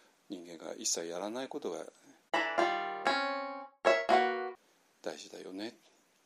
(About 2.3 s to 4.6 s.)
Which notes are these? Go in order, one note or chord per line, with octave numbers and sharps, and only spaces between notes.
E3 D4 A4 A#5 B5
D#3 G3 F4
C4 C#4
A#4 C#5 E5
A#3 F#4 B4 F#5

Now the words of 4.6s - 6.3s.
大事だよね。